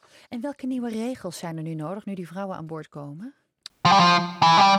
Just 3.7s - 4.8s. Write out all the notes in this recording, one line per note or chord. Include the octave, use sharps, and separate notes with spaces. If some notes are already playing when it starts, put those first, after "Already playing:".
F3
G3
F3
E3
G3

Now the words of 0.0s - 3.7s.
en welke nieuwe regels zijn er nu nodig, nu die vrouwen aan boord komen?